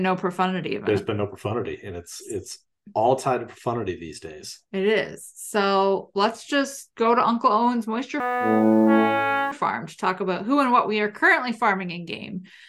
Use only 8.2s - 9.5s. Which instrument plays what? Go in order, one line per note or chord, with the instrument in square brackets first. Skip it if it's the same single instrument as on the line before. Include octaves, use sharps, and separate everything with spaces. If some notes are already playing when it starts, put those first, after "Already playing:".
Already playing: [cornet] B3
[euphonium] A2
[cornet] C#4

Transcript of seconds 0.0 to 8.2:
no profundity of it. There's been no profundity, and it's it's all tied to profundity these days. It is. So let's just go to Uncle Owen's Moisture